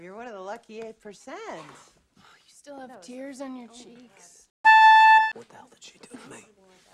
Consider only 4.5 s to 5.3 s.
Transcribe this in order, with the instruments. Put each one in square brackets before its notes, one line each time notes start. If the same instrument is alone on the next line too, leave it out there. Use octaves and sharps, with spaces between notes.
[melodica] A5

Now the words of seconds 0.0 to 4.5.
You're one of the lucky 8%. You still have tears on your oh cheeks.